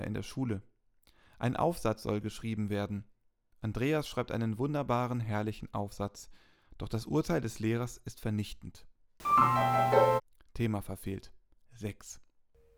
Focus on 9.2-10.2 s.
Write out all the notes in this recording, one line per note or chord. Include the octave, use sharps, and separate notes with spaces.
D6
B2 C6 E6
E5 G5
E5 G5
A4 C5